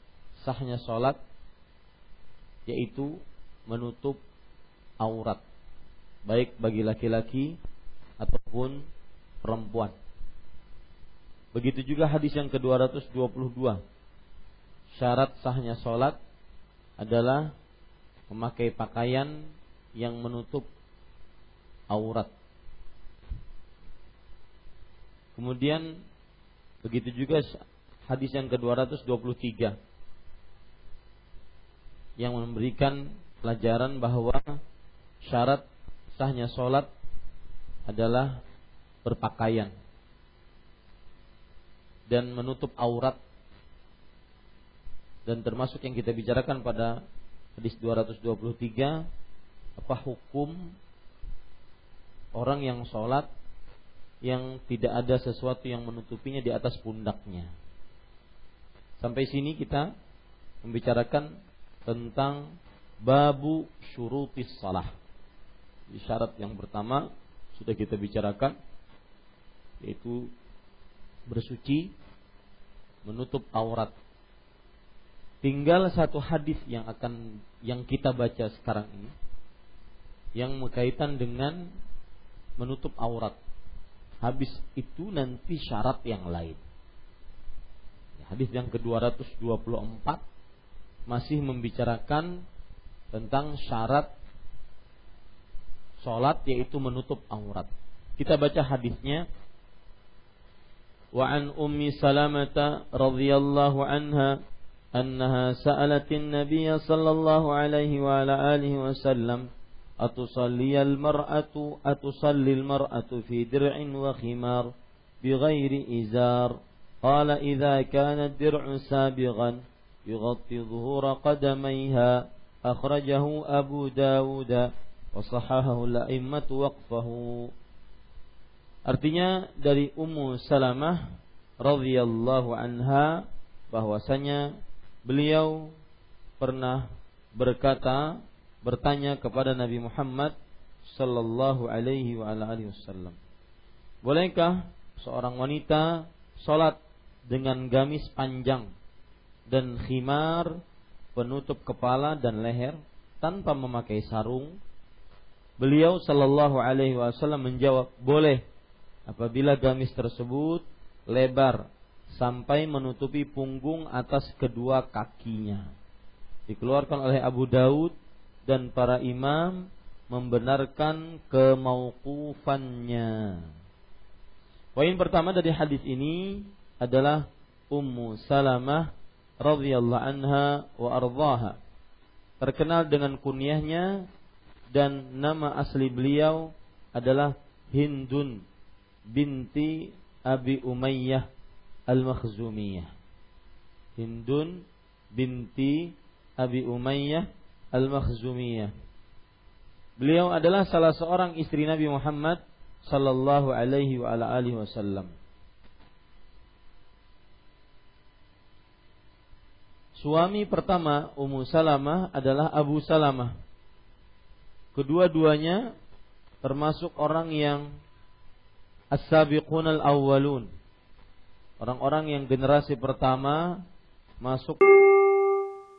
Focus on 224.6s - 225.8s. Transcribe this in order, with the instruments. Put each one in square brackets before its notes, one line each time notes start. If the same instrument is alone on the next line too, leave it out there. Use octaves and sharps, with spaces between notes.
[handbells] G4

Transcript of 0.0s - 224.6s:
sahnya sholat yaitu menutup aurat baik bagi laki-laki ataupun perempuan. Begitu juga hadis yang ke-222 syarat sahnya sholat adalah memakai pakaian yang menutup aurat Kemudian begitu juga hadis yang ke-223 yang memberikan pelajaran bahwa syarat sahnya sholat adalah berpakaian. Dan menutup aurat. Dan termasuk yang kita bicarakan pada hadis 223 apa hukum orang yang sholat yang tidak ada sesuatu yang menutupinya di atas pundaknya. Sampai sini kita membicarakan tentang babu syurutis salah. Di syarat yang pertama sudah kita bicarakan yaitu bersuci menutup aurat. Tinggal satu hadis yang akan yang kita baca sekarang ini yang berkaitan dengan menutup aurat. Habis itu nanti syarat yang lain. Hadis yang ke-224 masih membicarakan tentang syarat sholat yaitu menutup aurat. Kita baca hadisnya. An ummi salamata radhiyallahu anha annaha sa'alatin nabiyya sallallahu alaihi wa ala alihi wasallam أتصلي المرأة أتصلي المرأة في درع وخمار بغير إزار قال إذا كان الدرع سابغا يغطي ظهور قدميها أخرجه أبو داود وصححه الأئمة وقفه Artinya dari Ummu Salamah radhiyallahu anha bahwasanya beliau pernah berkata bertanya kepada Nabi Muhammad sallallahu alaihi wa alihi wasallam. Bolehkah seorang wanita salat dengan gamis panjang dan khimar penutup kepala dan leher tanpa memakai sarung? Beliau sallallahu alaihi wasallam menjawab, "Boleh apabila gamis tersebut lebar sampai menutupi punggung atas kedua kakinya." Dikeluarkan oleh Abu Daud dan para imam membenarkan kemauqufannya. Poin pertama dari hadis ini adalah Ummu Salamah radhiyallahu anha wa ardhaha. Terkenal dengan kunyahnya dan nama asli beliau adalah Hindun binti Abi Umayyah Al-Makhzumiyah. Hindun binti Abi Umayyah Al-Makhzumiyah. Beliau adalah salah seorang istri Nabi Muhammad sallallahu alaihi wa ala alihi wasallam. Suami pertama Ummu Salamah adalah Abu Salamah. Kedua-duanya termasuk orang yang as-sabiqun al-awwalun. Orang-orang yang generasi pertama masuk